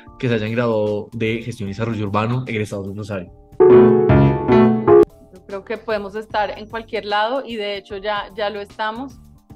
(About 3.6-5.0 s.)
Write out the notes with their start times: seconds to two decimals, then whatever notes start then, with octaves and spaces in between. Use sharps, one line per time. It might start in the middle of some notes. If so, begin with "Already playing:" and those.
Already playing: F#4 G#4 A4
3.70 B2 A3
4.09 C#2
4.48 B2 A3
4.87 F4 G#4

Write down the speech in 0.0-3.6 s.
que se hayan graduado de gestión y desarrollo urbano egresados de Rosario.